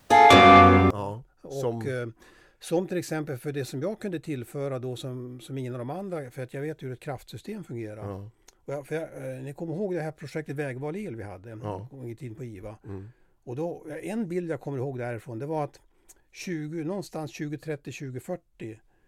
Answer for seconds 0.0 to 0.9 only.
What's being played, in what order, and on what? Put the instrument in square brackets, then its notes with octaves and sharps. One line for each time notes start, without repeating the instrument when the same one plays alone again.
[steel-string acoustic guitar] G#4 A4 [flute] F5
[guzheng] F#2 G3 [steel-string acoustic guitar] F#3 B3 [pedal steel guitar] D6